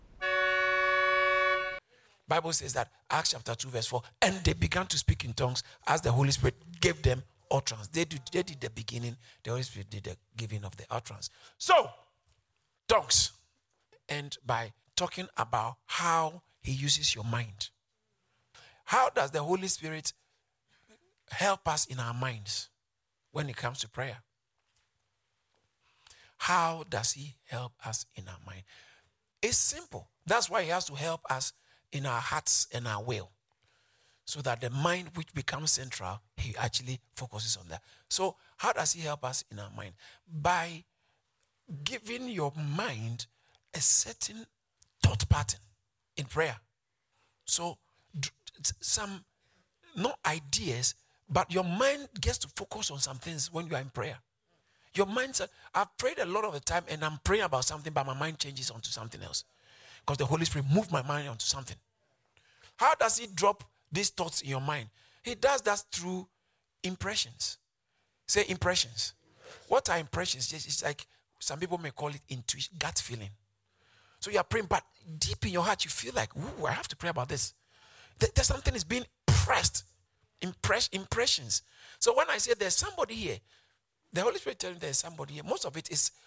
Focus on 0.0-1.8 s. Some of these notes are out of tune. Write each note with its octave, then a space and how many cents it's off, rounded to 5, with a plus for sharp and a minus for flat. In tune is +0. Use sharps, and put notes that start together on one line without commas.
F#4 +0 C#5 +35